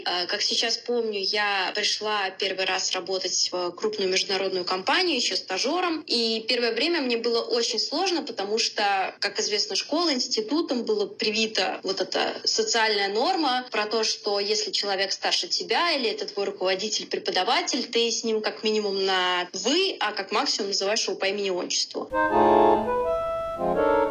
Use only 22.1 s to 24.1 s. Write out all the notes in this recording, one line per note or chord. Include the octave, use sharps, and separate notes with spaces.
D#4 C5
A2 A3 D#4 F4 G#4 A5
B4
E5
F3 G#3 C4 F4
D4 D#4 A4 A#4 C#5